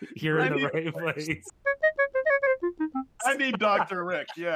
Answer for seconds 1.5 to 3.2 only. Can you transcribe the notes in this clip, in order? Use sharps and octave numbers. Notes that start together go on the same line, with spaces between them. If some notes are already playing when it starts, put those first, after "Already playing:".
C#5
D#5
C#5
C5
D#5
C#5
C#5
C5
F4
D#4
C4